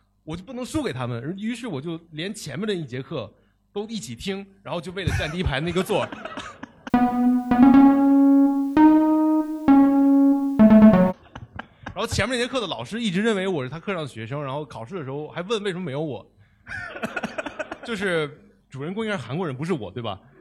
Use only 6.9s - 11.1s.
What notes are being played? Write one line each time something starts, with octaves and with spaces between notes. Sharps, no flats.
B3
B3
C#4
C#4
D#4
C#4
A3
A3
A3
F#3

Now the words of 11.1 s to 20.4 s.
然后前面那节课的老师一直认为我是他课上的学生，然后考试的时候还问为什么没有我，就是主人公应该是韩国人，不是我，对吧？